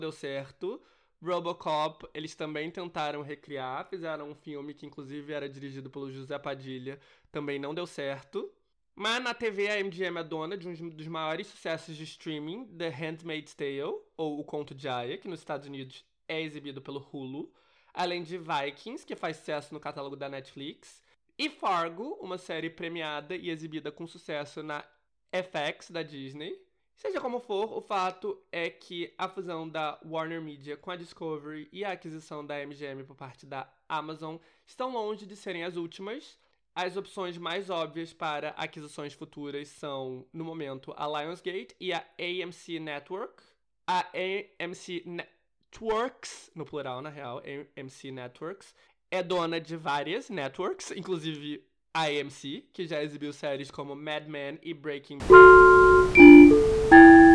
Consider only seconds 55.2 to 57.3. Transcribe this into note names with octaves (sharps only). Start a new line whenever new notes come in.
F#4 A4 C6 F6
D4 F4 D7
A4
E4 G5 G#6 A6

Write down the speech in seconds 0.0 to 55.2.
deu certo. Robocop, eles também tentaram recriar, fizeram um filme que inclusive era dirigido pelo José Padilha, também não deu certo. Mas na TV a MGM é dona de um dos maiores sucessos de streaming, The Handmaid's Tale, ou O Conto de Aya, que nos Estados Unidos é exibido pelo Hulu além de Vikings, que faz sucesso no catálogo da Netflix, e Fargo, uma série premiada e exibida com sucesso na FX da Disney. Seja como for, o fato é que a fusão da Warner Media com a Discovery e a aquisição da MGM por parte da Amazon estão longe de serem as últimas. As opções mais óbvias para aquisições futuras são, no momento, a Lionsgate e a AMC Network. A AMC Network Twerks, no plural, na real, AMC Networks, é dona de várias networks, inclusive a AMC, que já exibiu séries como Mad Men e Breaking